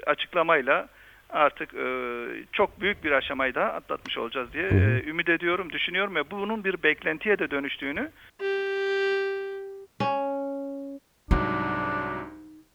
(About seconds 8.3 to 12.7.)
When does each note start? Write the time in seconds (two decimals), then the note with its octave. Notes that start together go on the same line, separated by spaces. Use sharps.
8.41 G4
10.00 C#4
11.31 C2 G#2 F#3 D4 D#4